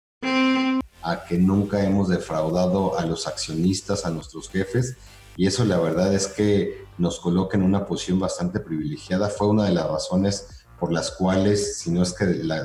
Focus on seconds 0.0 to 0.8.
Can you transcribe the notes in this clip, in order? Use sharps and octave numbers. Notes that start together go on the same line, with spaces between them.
C4